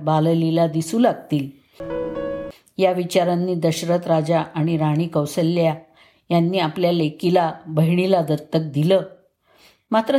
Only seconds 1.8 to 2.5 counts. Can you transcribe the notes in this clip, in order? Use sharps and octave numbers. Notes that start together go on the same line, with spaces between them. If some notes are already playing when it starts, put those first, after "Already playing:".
Already playing: E3 C#5
B4
G#2
C#5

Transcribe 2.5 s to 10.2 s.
या विचारांनी दशरथ राजा आणि राणी कौशल्या यांनी आपल्या लेकीला बहिणीला दत्तक दिलं. मात्र